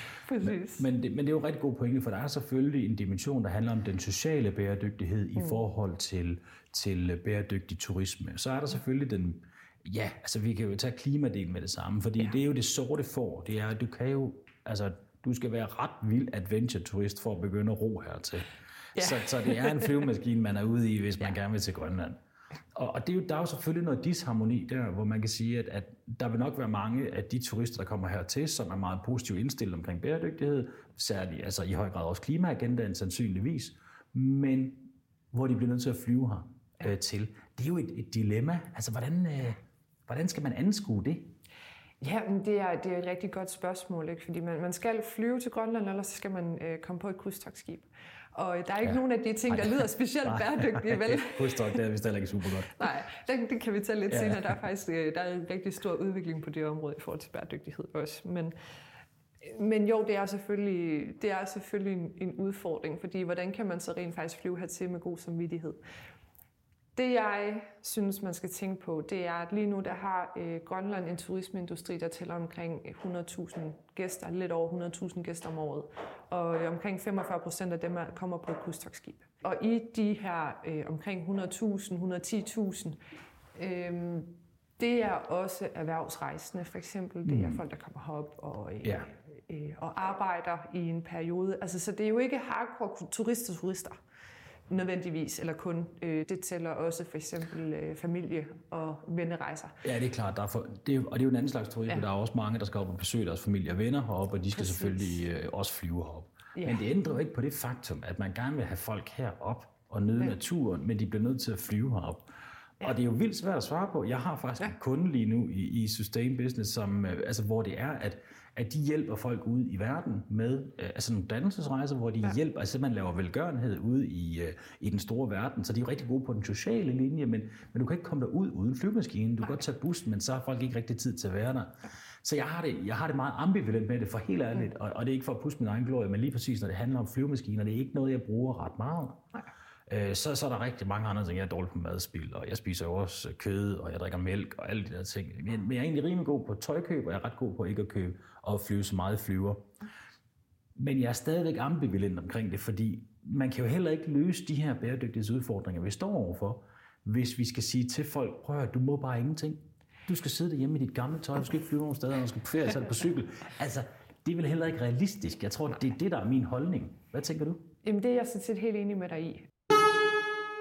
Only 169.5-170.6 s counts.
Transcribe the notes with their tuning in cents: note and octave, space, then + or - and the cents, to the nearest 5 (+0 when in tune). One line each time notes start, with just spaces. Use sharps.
G#4 +35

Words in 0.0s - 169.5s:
Præcis. Men, men, det, men det er jo rigtig god pointe, for der er selvfølgelig en dimension, der handler om den sociale bæredygtighed mm. i forhold til, til bæredygtig turisme. Så er der selvfølgelig den, ja, altså vi kan jo tage klimadelen med det samme, fordi ja. det er jo det sorte for. Det er, du kan jo, altså du skal være ret vild adventure-turist for at begynde at ro hertil. Ja. Så, så det er en flyvemaskine, man er ude i, hvis man ja. gerne vil til Grønland. Og, og det er jo, der er jo selvfølgelig noget disharmoni der, hvor man kan sige, at, at der vil nok være mange af de turister, der kommer hertil, som er meget positivt indstillet omkring bæredygtighed, særligt altså i høj grad også klimaagendaen sandsynligvis, men hvor de bliver nødt til at flyve her øh, til. Det er jo et, et dilemma. Altså, hvordan, øh, hvordan skal man anskue det? Ja, men det er, det er et rigtig godt spørgsmål, ikke? fordi man, man skal flyve til Grønland, eller så skal man øh, komme på et krydstogsskib. Og der er ikke ja. nogen af de ting, der lyder specielt bæredygtige, vel? Krydstog, det er vist heller ikke super godt. Nej, det, det kan vi tage lidt ja. senere. Der er faktisk øh, der er en rigtig stor udvikling på det område i forhold til bæredygtighed også. Men, men jo, det er selvfølgelig, det er selvfølgelig en, en udfordring, fordi hvordan kan man så rent faktisk flyve hertil med god samvittighed? Det jeg synes, man skal tænke på, det er, at lige nu der har øh, Grønland en turismeindustri, der tæller omkring 100.000 gæster, lidt over 100.000 gæster om året. Og øh, omkring 45 procent af dem er, kommer på et krydstogsskib. Og i de her øh, omkring 100.000, 110.000, øh, det er også erhvervsrejsende, for eksempel. Det er mm. folk, der kommer herop og, øh, ja. øh, og arbejder i en periode. Altså, så det er jo ikke hardcore turister, turister nødvendigvis, eller kun. Øh, det tæller også for eksempel øh, familie- og vennerejser. Ja, det er klart. Der er for, det er, og det er jo en anden slags turisme. Ja. Der er også mange, der skal op og besøge deres familie og venner heroppe, og de skal Præcis. selvfølgelig øh, også flyve herop. Ja. Men det ændrer jo ikke på det faktum, at man gerne vil have folk herop og nyde ja. naturen, men de bliver nødt til at flyve herop. Ja. Og det er jo vildt svært at svare på. Jeg har faktisk ja. en kunde lige nu i, i Sustain Business, som, øh, altså, hvor det er, at, at de hjælper folk ud i verden med øh, altså nogle dannelsesrejser, hvor de ja. hjælper, altså man laver velgørenhed ude i, øh, i den store verden, så de er rigtig gode på den sociale linje, men, men du kan ikke komme derud uden flyvemaskinen. Du kan godt tage bussen, men så har folk ikke rigtig tid til at være der. Så jeg har det, jeg har det meget ambivalent med det, for helt ærligt, og, og det er ikke for at pusse min egen glorie, men lige præcis når det handler om flyvemaskiner, det er ikke noget, jeg bruger ret meget. Nej. Øh, så, så er der rigtig mange andre ting. Jeg er dårlig på madspil, og jeg spiser jo også kød, og jeg drikker mælk og alle de der ting. Men, men jeg er egentlig rimelig god på tøjkøb, og jeg er ret god på ikke at købe og flyve så meget flyver. Men jeg er stadigvæk ambivalent omkring det, fordi man kan jo heller ikke løse de her bæredygtighedsudfordringer, vi står overfor, hvis vi skal sige til folk, prøv at du må bare ingenting. Du skal sidde derhjemme i dit gamle tøj, du skal ikke flyve nogen steder, du skal på ferie, på cykel. Altså, det er vel heller ikke realistisk. Jeg tror, det er det, der er min holdning. Hvad tænker du? Jamen det er jeg sådan set helt enig med dig i.